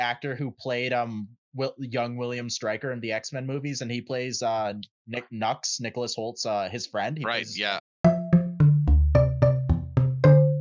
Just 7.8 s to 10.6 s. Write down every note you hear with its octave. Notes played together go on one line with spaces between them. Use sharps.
F3 E5
F3
D3
D2
C3 D5
C3 D5
E2
C3
D3 C5